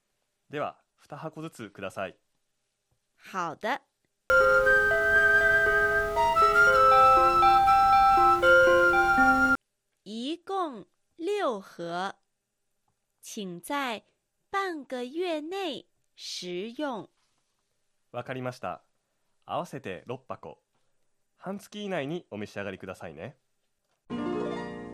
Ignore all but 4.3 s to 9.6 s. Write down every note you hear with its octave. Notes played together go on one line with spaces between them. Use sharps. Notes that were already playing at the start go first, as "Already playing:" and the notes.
Already playing: C5 F6
G#4
G#4 G6
E5
G#4
E5
G#4
E5
E5 A#5
E6
G#4
F6
C5
F6
E6
G5
F4
G5
G5 E6
G5
F4
C5 F6
F4
G5
C4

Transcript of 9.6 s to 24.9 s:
一共六盒，请在半个月内食用。わかりました。合わせて6箱。半月以内にお召し上がりくださいね